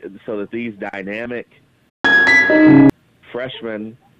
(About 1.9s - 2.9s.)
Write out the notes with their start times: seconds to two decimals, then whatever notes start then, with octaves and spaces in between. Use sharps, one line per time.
2.04 G#6
2.27 B6
2.50 D#4
2.66 C#3